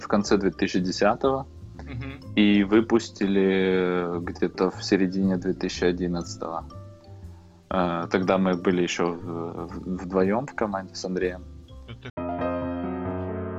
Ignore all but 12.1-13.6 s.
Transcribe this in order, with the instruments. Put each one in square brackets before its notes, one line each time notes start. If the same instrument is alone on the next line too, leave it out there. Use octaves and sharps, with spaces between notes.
[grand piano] F2 D#5
F5
F2 C5 D#5
F2
F#3
F#2
A3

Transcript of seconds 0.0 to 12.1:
в конце 2010-го. Мгм. И выпустили где-то в середине 2011-го. Э, Тогда мы были еще вдвоем в команде с Андреем. Это